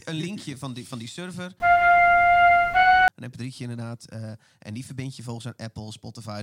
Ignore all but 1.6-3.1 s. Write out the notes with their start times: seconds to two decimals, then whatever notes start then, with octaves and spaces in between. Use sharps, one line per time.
1.62 F5
1.80 F5
2.74 F#5